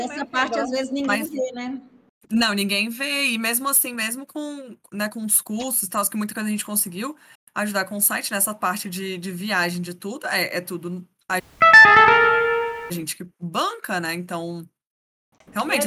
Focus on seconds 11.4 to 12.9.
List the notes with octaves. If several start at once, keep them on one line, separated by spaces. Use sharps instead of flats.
E5
A5
G#4
A4
A#4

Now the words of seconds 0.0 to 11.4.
Essa parte, às vezes, ninguém Mas... vê, né? Não, ninguém vê. E mesmo assim, mesmo com, né, com os custos e tal, que muita coisa a gente conseguiu ajudar com o site nessa parte de, de viagem, de tudo, é, é tudo a